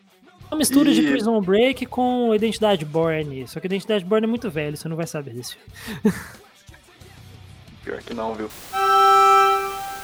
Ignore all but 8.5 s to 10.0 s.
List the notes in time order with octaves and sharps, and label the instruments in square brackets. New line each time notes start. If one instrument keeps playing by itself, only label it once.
[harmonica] G4 G5 E6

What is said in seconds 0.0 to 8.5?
Uma mistura E- de Prison Break com Identidade Born. Só que Identidade Born é muito velho, você não vai saber disso. Pior que não, viu?